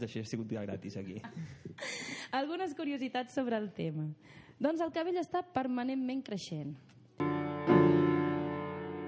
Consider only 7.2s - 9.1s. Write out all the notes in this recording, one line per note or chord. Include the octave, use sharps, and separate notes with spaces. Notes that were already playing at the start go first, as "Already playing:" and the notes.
Already playing: F#2 D3 F3
F#2 D3 F3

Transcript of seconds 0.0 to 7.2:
Així ha sigut gratis aquí. Algunes curiositats sobre el tema. Doncs el cabell està permanentment creixent